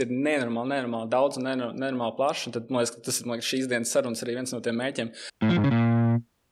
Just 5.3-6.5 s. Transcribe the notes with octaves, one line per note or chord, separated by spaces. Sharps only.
A2
F3
G#2
C#3
A#2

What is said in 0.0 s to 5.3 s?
ir nenormāli, nenormāli daudz un nenormāli plašas. Tad man liekas, tas ir liekas, šīs dienas sarunas arī viens no tiem mēķiem,